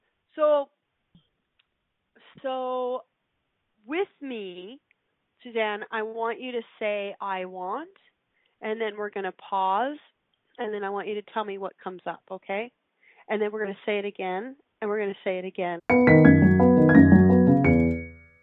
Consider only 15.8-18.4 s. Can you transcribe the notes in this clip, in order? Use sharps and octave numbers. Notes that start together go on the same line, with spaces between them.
B3 C#7
D#3 B6
F#2 G#6
F#3
B3
D#3
G#6
F#2 A#6
F#3
B3
C#3
E2 C#7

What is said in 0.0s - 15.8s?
So so with me, Suzanne, I want you to say I want and then we're going to pause and then I want you to tell me what comes up, okay? And then we're going to say it again and we're going to say it again